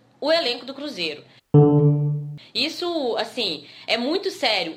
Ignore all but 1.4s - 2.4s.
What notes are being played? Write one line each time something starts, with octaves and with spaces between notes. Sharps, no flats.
D3